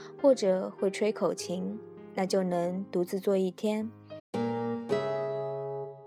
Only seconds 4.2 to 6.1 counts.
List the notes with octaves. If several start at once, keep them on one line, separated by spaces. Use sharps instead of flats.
A#2 A#3
C#3 G#4 E5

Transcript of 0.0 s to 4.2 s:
或者会吹口琴，那就能独自坐一天。”